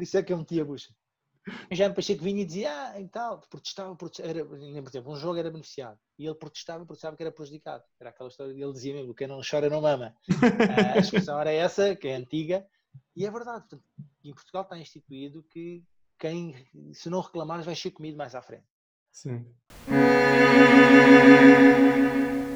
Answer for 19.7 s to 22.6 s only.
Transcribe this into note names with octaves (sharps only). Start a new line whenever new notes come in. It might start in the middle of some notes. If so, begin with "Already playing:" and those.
C#3 B3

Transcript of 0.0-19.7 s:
Isso é que eu meti a bucha. O Jaime Pacheco vinha e dizia, ah, e tal, protestava, protestava era, por exemplo, um jogo era beneficiado, e ele protestava e protestava que era prejudicado. Era aquela história, ele dizia mesmo, quem não chora não mama. a expressão era essa, que é antiga, e é verdade. Portanto, em Portugal está instituído que quem, se não reclamares, vai ser comido mais à frente. Sim.